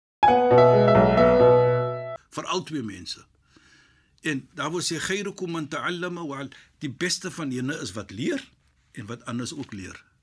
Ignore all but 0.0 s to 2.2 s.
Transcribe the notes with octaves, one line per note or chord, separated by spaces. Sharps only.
G#5
B3 F#5
B2
E5
G#3
E5
B1
B3 E5
B2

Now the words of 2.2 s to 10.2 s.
vir albei mense. En daar word sê khairukum man ta'allama wa die beste van julle is wat leer en wat anders ook leer.